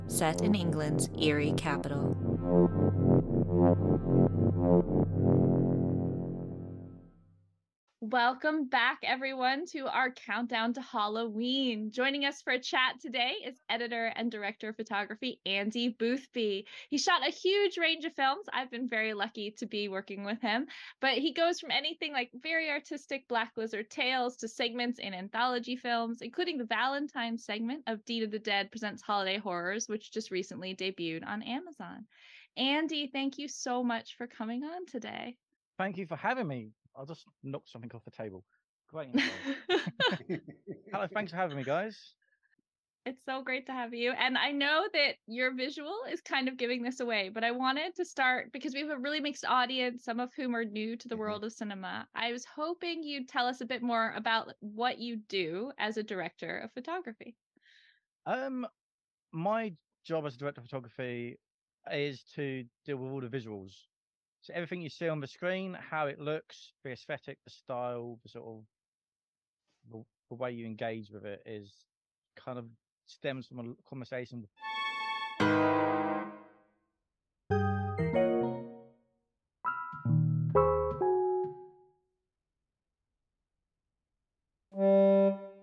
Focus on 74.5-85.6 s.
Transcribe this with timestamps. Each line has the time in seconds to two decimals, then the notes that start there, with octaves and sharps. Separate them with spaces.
74.62 A5 C#6
75.40 G#2 D#3 D#4 E4 B4
77.50 G2 G3 G#4 G5 D#6 G6
77.98 E2 E3 A#4 C7
78.13 A#3 F4 A#4 C#5 D#5 F#5
78.41 C3 A#3
79.65 B5 E6 F6
80.05 A#2 D#3
80.55 D#2 G#4 C5 B5 C#6 E6
81.01 F#4 G#5
84.74 G3